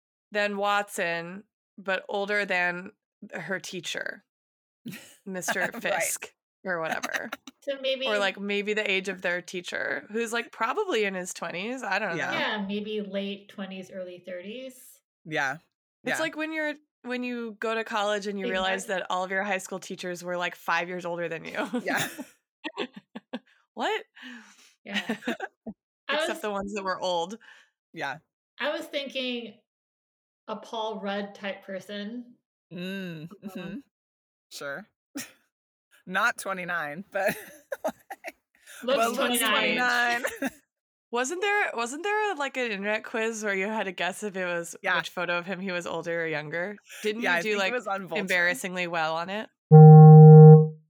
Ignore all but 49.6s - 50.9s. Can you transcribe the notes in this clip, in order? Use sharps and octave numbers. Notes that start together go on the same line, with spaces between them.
D#3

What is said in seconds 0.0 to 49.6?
than Watson, but older than her teacher, Mr. Right. Fisk, or whatever. so maybe or like maybe the age of their teacher, who's like probably in his 20s. I don't Yeah. know. yeah, maybe late 20s, early 30s. yeah. It's Yeah. like when you're when you go to college and you realize that all of your high school teachers were like five years older than you. Yeah. what? Yeah. Except was, the ones that were old. Yeah. I was thinking a Paul Rudd type person. Mm, Mm-hmm. mhm. Sure. Not 29, but Looks well, 29. 29. Wasn't there wasn't there like an internet quiz where you had to guess if it was Yeah. which photo of him he was older or younger? Didn't yeah, you do like was embarrassingly well on it?